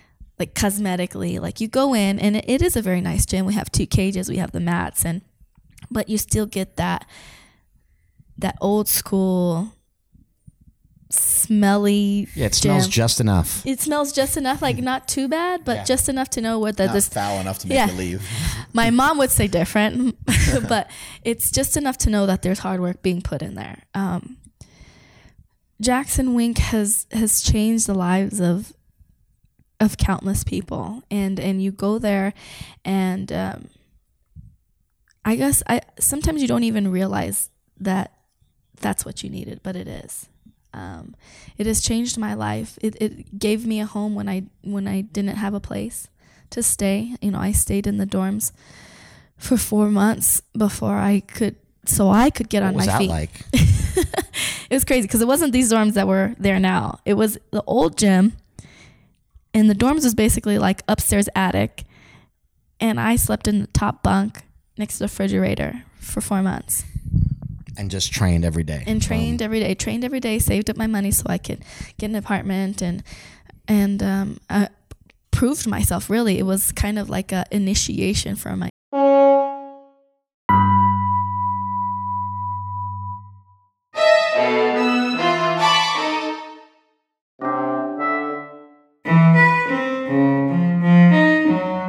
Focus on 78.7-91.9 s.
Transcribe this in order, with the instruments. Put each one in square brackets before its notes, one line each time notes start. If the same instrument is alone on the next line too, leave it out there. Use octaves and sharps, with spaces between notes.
[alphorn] C#4
[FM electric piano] G2 B5
[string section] D#5 E5 A5
B2 A4
B3 E6
E3 F4
A5 B5 C#6 D6
D#4 A4
[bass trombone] C3 [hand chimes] C#4 D4
[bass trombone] D3 [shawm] E5
[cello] E3
B4
C4
C#3
F3
F3
D#4
F#3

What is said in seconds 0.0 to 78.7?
like cosmetically. Like you go in, and it, it is a very nice gym. We have two cages, we have the mats, and but you still get that that old school smelly Yeah, it smells gym just enough. it smells just enough, like not too bad, but Yeah. just enough to know what that Not this. foul enough to make Yeah. you leave. My mom would say different, but it's just enough to know that there's hard work being put in there. Um, Jackson Wink has has changed the lives of of countless people, and and you go there, and um, I guess I sometimes you don't even realize that that's what you needed, but it is. Um, it has changed my life. It, it gave me a home when I when I didn't have a place to stay. You know, I stayed in the dorms for four months before I could, so I could get What on was my that feet. like? It was crazy because it wasn't these dorms that were there now. It was the old gym, and the dorms was basically like upstairs attic, and I slept in the top bunk next to the refrigerator for four months And just trained every day. and trained every day. Trained every day. Saved up my money so I could get an apartment and and um, I proved myself. Really, it was kind of like a initiation for my.